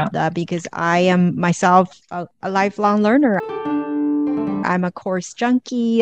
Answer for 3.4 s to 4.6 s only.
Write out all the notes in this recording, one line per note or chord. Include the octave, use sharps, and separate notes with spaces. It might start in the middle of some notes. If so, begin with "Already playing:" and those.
Already playing: A4
G4
D4
C4
A3
G3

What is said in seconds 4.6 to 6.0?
I'm a course junkie.